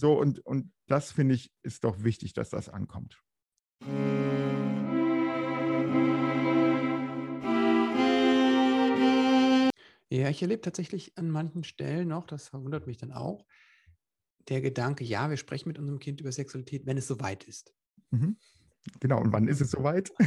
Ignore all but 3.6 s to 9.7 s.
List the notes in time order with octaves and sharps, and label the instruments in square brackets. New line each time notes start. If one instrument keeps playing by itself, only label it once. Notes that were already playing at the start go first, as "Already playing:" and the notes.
[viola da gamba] C#3 [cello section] G#3 C4
[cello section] C4 E4
[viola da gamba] C#3
[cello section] C4 E4
[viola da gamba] A#3 [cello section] E4 G4
[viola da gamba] C4 [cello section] F4 G#4
[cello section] G4 A#4
[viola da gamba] C4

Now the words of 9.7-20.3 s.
Ja, ich erlebe tatsächlich an manchen Stellen noch, das verwundert mich dann auch, der Gedanke, ja, wir sprechen mit unserem Kind über Sexualität, wenn es soweit ist. Mhm. Genau, und wann ist es soweit?